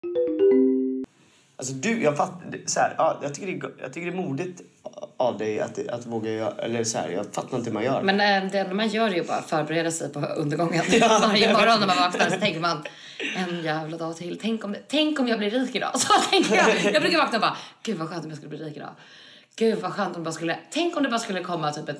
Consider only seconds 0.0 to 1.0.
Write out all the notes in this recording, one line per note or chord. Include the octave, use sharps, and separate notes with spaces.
F4
B4
D#4
G4
C4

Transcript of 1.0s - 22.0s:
Alltså du, jag fattar, så här, ja, jag, tycker det, jag tycker det är modigt av dig att, att våga göra, eller så här, jag fattar inte hur man gör. Men äh, det enda man gör är ju bara att förbereda sig på undergången. Ja. Varje morgon när man vaknar så tänker man en jävla dag till. Tänk om, det, tänk om jag blir rik idag. Så tänker jag. Jag brukar vakna och bara, gud vad skönt om jag skulle bli rik idag. Gud vad skönt om det bara skulle, tänk om det bara skulle komma typ ett